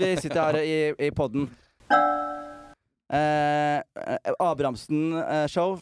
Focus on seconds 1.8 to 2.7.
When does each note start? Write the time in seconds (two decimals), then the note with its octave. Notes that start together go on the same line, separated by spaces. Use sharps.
1.90 D4 C#5 D5 F5 F#5 E6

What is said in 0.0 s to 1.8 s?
Vi sitter her i, i podden.